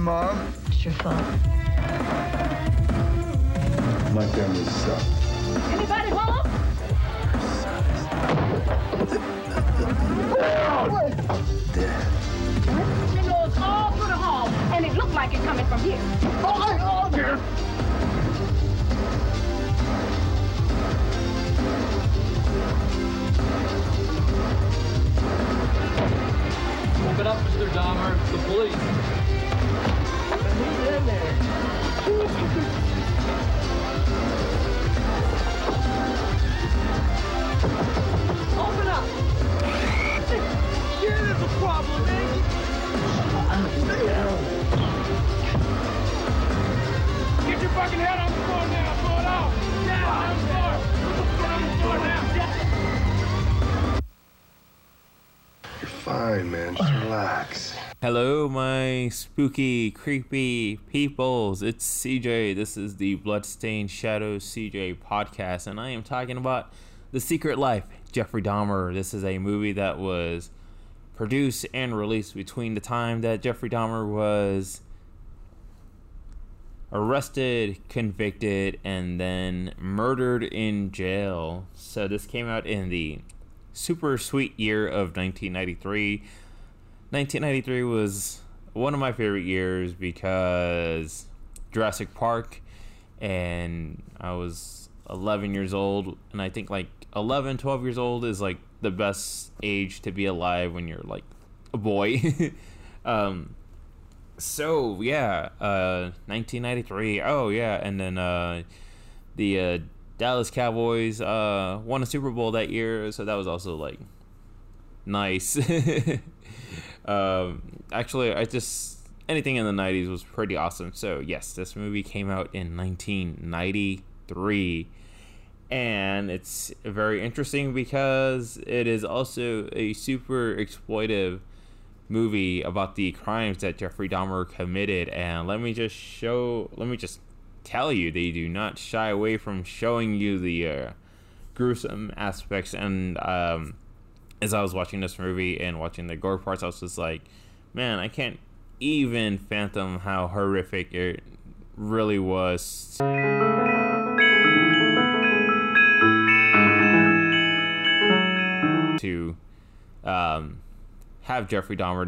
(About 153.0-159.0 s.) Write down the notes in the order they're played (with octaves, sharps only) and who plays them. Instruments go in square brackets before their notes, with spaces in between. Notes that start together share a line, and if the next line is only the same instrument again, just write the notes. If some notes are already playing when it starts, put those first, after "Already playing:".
Already playing: [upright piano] C#3
[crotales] B6 D#7
[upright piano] G#3
[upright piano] A3 [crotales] E6
[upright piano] B3
[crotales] B6 D#7
[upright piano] A3
[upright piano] A3 [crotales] E6
[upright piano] B3
[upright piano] A3 [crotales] G#6 C#7 F#7
[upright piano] G#3
[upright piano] D#3 [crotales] E6
[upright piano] D#3
E3
[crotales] G#6 C#7 F#7
[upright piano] A3
[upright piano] B3 [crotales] E6
[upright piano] A3
[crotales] G#6 D#7
[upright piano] G#3
[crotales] E6
G#6 D#7
[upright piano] A2 [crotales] E6
[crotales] A6 C#7 E7
[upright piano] G#2 [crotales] E6
[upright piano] G#2
[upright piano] G#2 [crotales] A6 C#7 E7
[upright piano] E3
[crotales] E6
G#6 C#7 F#7
E6
G#6 C#7 F#7
[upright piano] G#3
[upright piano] F#3 [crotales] E6
[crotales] G#6 D#7
[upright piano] D#3 [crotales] E6
[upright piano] E3